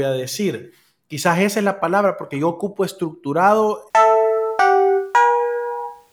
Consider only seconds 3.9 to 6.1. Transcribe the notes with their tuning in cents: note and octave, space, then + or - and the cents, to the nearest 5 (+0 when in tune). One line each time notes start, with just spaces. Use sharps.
A4 +10 E5 +0
G4 -10 F#5 -15
A#4 +45 G#5 -25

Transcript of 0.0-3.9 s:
a decir. Quizás esa es la palabra, porque yo ocupo estructurado